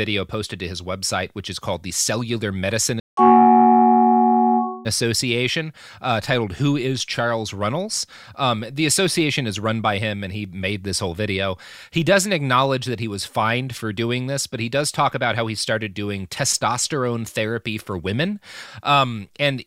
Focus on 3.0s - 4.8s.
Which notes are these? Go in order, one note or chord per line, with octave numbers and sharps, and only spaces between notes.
A#3 F#4 F#5 G#5 C#6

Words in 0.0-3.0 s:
video posted to his website, which is called the Cellular Medicine